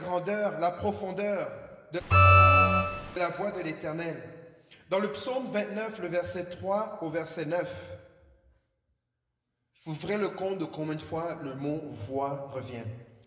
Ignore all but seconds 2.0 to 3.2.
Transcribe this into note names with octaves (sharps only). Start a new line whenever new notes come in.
F#2 D5 E6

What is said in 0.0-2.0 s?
grandeur, la profondeur de